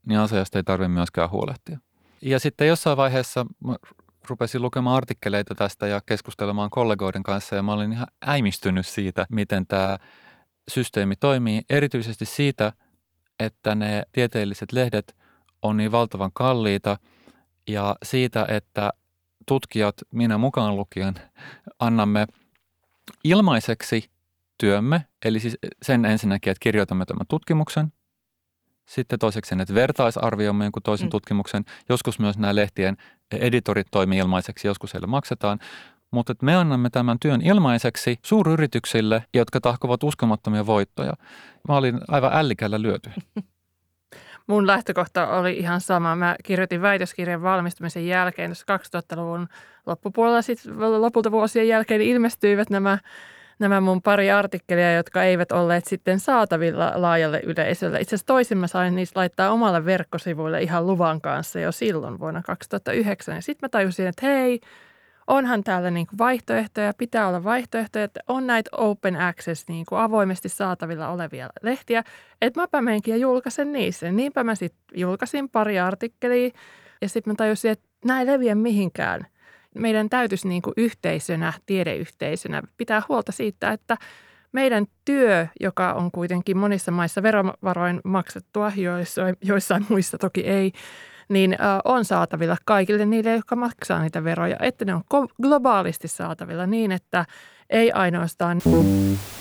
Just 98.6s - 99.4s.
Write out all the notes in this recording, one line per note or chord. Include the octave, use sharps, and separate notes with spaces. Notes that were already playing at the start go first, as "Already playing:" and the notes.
E2
E3
G2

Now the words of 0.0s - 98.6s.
niin asiasta ei tarvitse myöskään huolehtia. Ja sitten jossain vaiheessa rupesin lukemaan artikkeleita tästä ja keskustelemaan kollegoiden kanssa ja mä olin ihan äimistynyt siitä, miten tämä systeemi toimii. Erityisesti siitä, että ne tieteelliset lehdet on niin valtavan kalliita ja siitä, että tutkijat, minä mukaan lukien, annamme ilmaiseksi työmme, eli siis sen ensinnäkin, että kirjoitamme tämän tutkimuksen, sitten toiseksi, että vertaisarvioimme jonkun toisen mm. tutkimuksen. Joskus myös nämä lehtien editorit toimii ilmaiseksi, joskus heille maksetaan. Mutta me annamme tämän työn ilmaiseksi suuryrityksille, jotka tahkovat uskomattomia voittoja. Mä olin aivan ällikällä lyöty. Mun lähtökohta oli ihan sama. Mä kirjoitin väitöskirjan valmistumisen jälkeen, tuossa 2000-luvun loppupuolella, sitten lopulta vuosien jälkeen ilmestyivät nämä nämä mun pari artikkelia, jotka eivät olleet sitten saatavilla laajalle yleisölle. Itse asiassa toisin mä sain niistä laittaa omalle verkkosivuille ihan luvan kanssa jo silloin vuonna 2009. Ja sitten mä tajusin, että hei, onhan täällä niin vaihtoehtoja, pitää olla vaihtoehtoja, että on näitä open access, niin kuin avoimesti saatavilla olevia lehtiä, että mäpä menenkin ja julkaisen niissä. Niinpä mä sitten julkaisin pari artikkelia ja sitten mä tajusin, että näin leviä mihinkään– meidän täytyisi niin kuin yhteisönä, tiedeyhteisönä pitää huolta siitä, että meidän työ, joka on kuitenkin monissa maissa verovaroin maksettua, joissain, joissain muissa toki ei, niin on saatavilla kaikille niille, jotka maksaa niitä veroja, että ne on globaalisti saatavilla niin, että ei ainoastaan